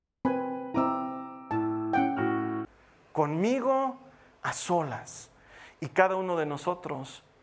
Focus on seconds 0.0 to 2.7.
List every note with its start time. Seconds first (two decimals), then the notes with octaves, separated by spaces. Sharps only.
0.25 C4 B4 G#5 B5
0.74 C4 E4 A#5 D6 E6
1.51 A2 A5
1.93 C#4 F#5 G5
2.17 A2 F#4 F6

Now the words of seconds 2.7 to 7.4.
Conmigo a solas. Y cada uno de nosotros